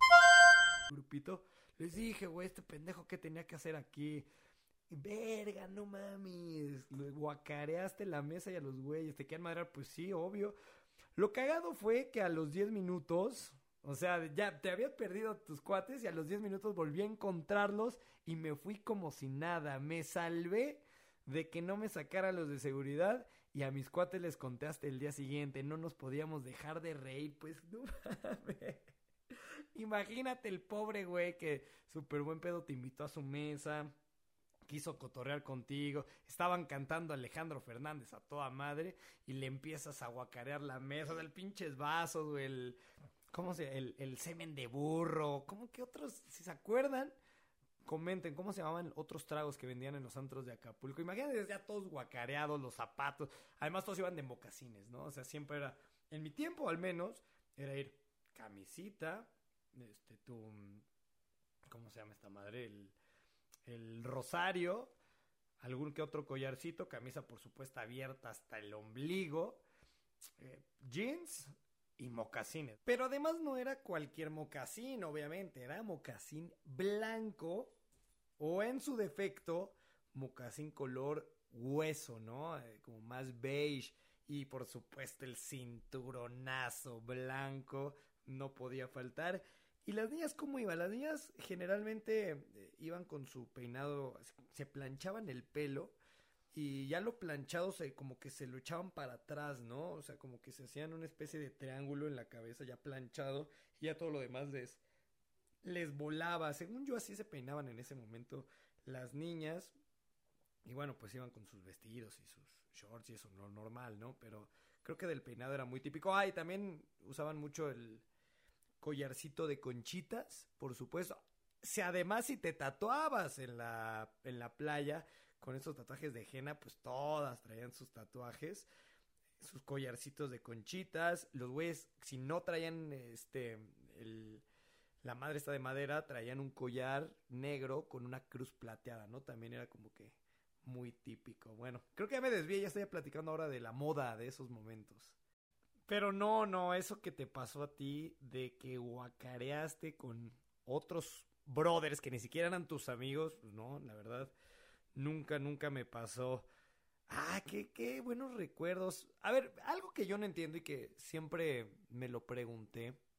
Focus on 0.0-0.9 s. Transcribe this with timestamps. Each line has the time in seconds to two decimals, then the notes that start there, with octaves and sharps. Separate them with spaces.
0.02 C6
0.11 F5
0.21 G6